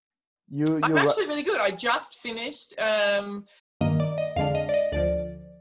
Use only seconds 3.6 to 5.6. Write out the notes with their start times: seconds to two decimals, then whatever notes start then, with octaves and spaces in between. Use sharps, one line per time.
3.81 G2 D#3 A#3 D#5
4.00 D5
4.18 D#5
4.36 F2 D3 G#3 D4 F5
4.55 D#5
4.69 D5
4.74 D#5
4.92 D2 D3 F3 D5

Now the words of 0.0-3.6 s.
You, I'm actually really good. I just finished um,